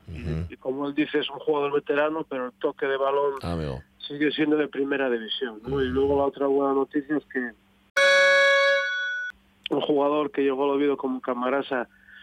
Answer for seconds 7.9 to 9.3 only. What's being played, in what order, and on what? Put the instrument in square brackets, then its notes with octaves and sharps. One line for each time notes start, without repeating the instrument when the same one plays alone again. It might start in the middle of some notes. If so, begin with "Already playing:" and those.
[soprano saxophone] C#5 [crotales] F#6